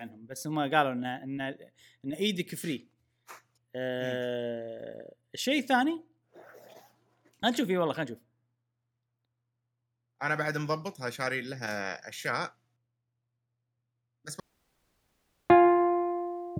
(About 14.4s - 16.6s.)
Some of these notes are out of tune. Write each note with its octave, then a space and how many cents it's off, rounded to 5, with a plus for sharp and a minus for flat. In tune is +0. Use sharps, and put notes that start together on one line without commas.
F4 +0 G#5 +0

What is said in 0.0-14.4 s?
عنهم بس هم قالوا ان ان إن إيدك فري آه الشيء الثاني خلينا نشوف. والله خلينا نشوف. أنا بعد مضبطها شاري لها أشياء. بس